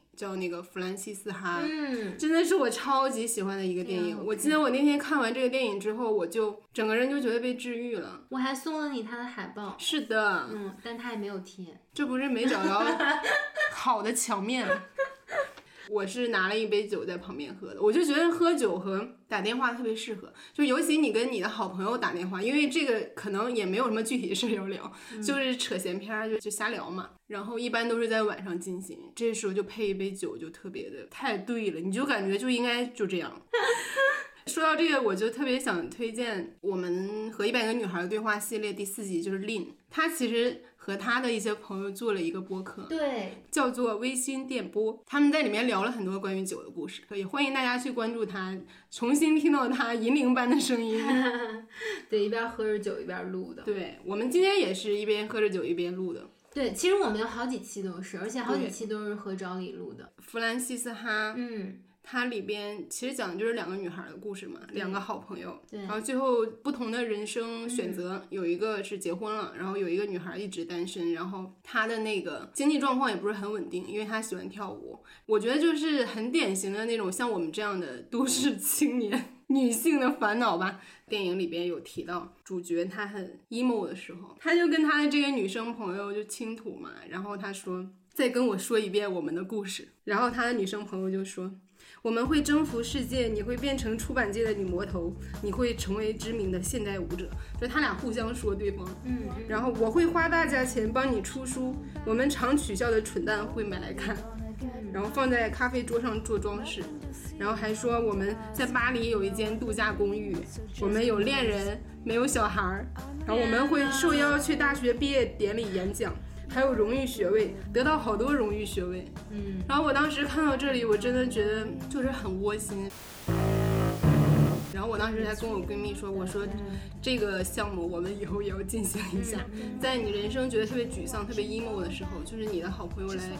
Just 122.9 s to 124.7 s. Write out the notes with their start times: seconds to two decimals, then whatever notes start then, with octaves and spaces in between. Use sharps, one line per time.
123.28 A1
124.03 D#2 A2 D3